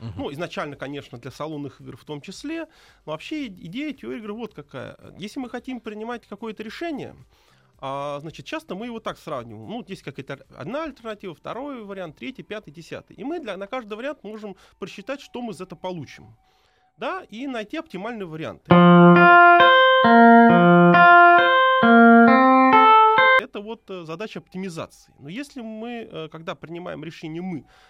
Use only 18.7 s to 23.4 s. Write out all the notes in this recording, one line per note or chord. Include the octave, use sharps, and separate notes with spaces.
F3
F4
C5
A#3
F3
F4
C5
A#3
C4
A4
C5